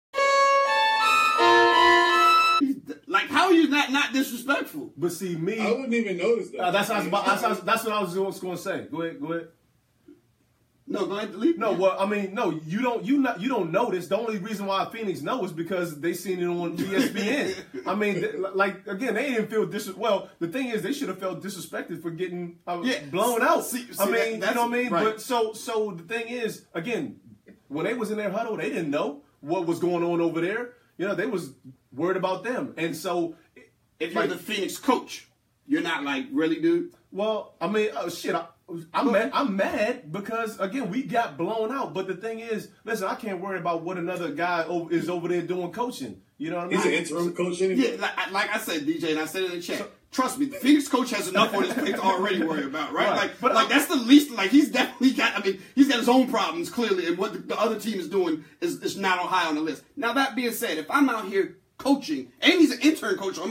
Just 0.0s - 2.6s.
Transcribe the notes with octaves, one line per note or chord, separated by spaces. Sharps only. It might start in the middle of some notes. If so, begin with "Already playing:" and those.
C#5
A5
D#6 E6
F4 A#4
F4 B5
E6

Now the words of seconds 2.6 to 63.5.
He's like, how are you not not disrespectful? But see, me, I wouldn't even notice that. uh, that's, what I was that's, what I was- that's what I was going to say. Go ahead, go ahead. No, go ahead, delete. No, well, I mean, no, you don't, you not, you don't notice. The only reason why Phoenix know is because they seen it on ESPN. I mean, th- like again, they didn't feel dis. Well, the thing is, they should have felt disrespected for getting uh, Yeah. blown out. See- I mean, that- you know what I mean. right. But so, so the thing is, again, when they was in their huddle, they didn't know what was going on over there. You know, they was worried about them, and so. if you're like- the Phoenix coach, you're not like really, dude. Well, I mean, oh shit, I, I'm mad. I'm mad because again we got blown out. But the thing is, listen, I can't worry about what another guy over, is over there doing coaching. You know what I mean? He's an interim coach anyway. Yeah, like, like I said, DJ, and I said it in the chat. Trust me, the Phoenix coach has enough on his plate to already worry about, right? Right. Like, But like I- that's the least. Like he's definitely got. I mean, he's got his own problems clearly, and what the, the other team is doing is, is not on high on the list. Now that being said, if I'm out here coaching, and he's an intern coach, I'm